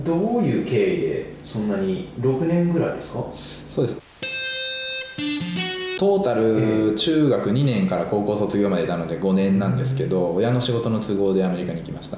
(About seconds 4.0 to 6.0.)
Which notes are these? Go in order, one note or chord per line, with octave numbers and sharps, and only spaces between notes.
C5
D4
F3
F#4 F#5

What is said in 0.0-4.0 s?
ういう経緯でそんなに6年ぐらいですか？そうです。